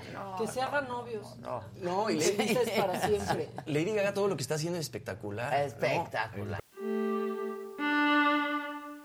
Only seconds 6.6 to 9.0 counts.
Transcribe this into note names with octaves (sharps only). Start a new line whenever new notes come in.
A3 G4
D4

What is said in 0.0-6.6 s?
No, que se hagan novios. no. No, y Lady, para siempre. Lady Gaga todo lo que está haciendo es espectacular. ¿no? Espectacular.